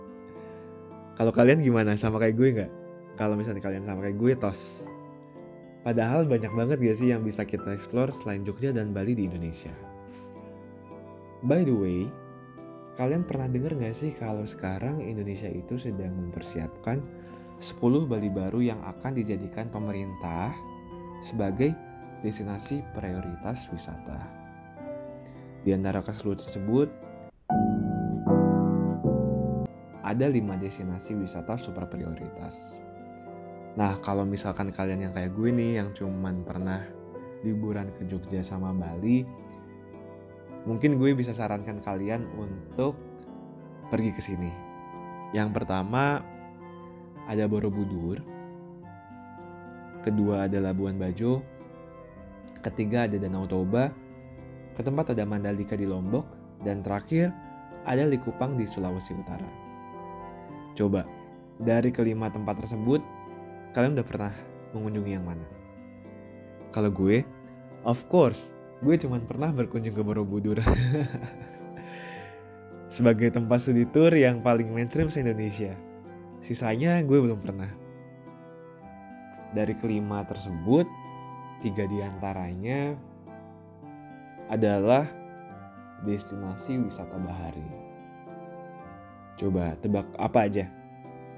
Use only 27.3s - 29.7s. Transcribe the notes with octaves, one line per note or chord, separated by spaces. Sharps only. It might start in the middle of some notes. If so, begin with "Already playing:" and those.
A1 G2 E3 A3 F#5
G2 E3 B3
D2 C3 G3 C4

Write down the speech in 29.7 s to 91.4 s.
ada 5 destinasi wisata super prioritas. Nah, kalau misalkan kalian yang kayak gue nih yang cuman pernah liburan ke Jogja sama Bali, mungkin gue bisa sarankan kalian untuk pergi ke sini. Yang pertama ada Borobudur, kedua ada Labuan Bajo, ketiga ada Danau Toba, ketempat ada Mandalika di Lombok, dan terakhir ada Likupang di Sulawesi Utara. Coba, dari kelima tempat tersebut, kalian udah pernah mengunjungi yang mana? Kalau gue, of course, gue cuma pernah berkunjung ke Borobudur. Sebagai tempat studi tour yang paling mainstream se-Indonesia. Sisanya gue belum pernah. Dari kelima tersebut, tiga di antaranya adalah destinasi wisata bahari. Coba tebak apa aja?